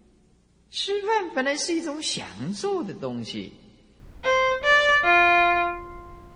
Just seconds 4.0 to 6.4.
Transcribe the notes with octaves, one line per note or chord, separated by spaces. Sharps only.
C5
D5
F4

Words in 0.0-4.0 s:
吃饭本来是一种享受的东西，